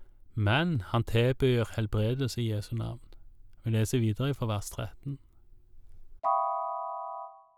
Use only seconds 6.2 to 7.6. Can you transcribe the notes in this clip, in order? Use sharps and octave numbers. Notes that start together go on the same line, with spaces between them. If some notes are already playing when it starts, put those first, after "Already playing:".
E5 F5 G5 B5 C#6 D#6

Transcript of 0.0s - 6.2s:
men han tilbyr helbredelse i Jesu navn. Vi leser videre fra vers 13.